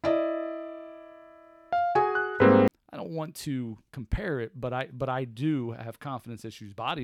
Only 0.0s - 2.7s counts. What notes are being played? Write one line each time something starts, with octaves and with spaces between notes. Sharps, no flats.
E4 D5 D#5
F5
F#4 G#4 G#5
F#6
G#2 G3 A#3 C4 B4